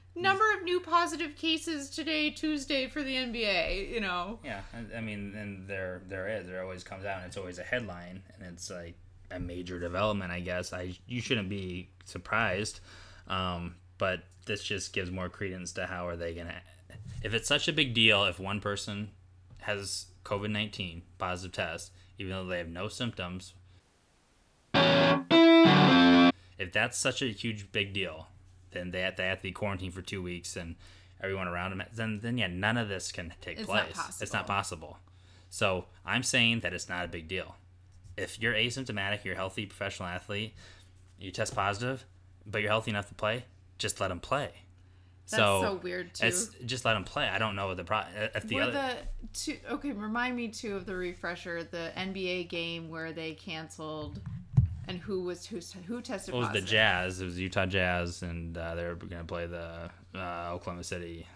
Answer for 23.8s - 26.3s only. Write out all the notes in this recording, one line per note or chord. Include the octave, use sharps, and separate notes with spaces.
E2 C#4
E4
F#2 D3
C4 F4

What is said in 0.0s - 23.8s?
Number of new positive cases today, Tuesday, for the NBA. You know. Yeah, I I mean, and there there is. There always comes out, and it's always a headline, and it's like a major development. I guess I you shouldn't be surprised, um, but this just gives more credence to how are they gonna. If it's such a big deal, if one person has COVID nineteen positive test, even though they have no symptoms,